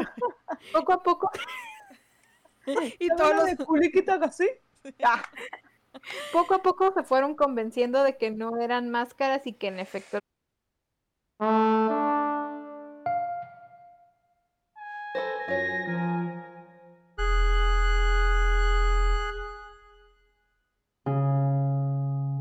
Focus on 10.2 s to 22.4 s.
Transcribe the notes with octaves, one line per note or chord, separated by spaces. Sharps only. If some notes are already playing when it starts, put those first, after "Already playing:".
A3
D4
F5
G#5
A4 B4 C5 A#6
F#2 F4 C#5 A#6
F3 A#4 G#5
E1 G#4 F#6
C#3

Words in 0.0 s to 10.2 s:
Poco a poco, Y todos los. de así? Ah, poco a poco se fueron convenciendo de que no eran máscaras y que en efecto